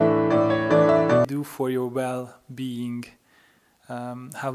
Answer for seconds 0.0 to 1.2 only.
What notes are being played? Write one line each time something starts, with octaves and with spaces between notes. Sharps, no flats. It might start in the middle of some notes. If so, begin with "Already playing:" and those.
Already playing: A2 E3 A3 D4 E5
A2 D5
C#5
E3 A3 D4 D5
E5
B2 D5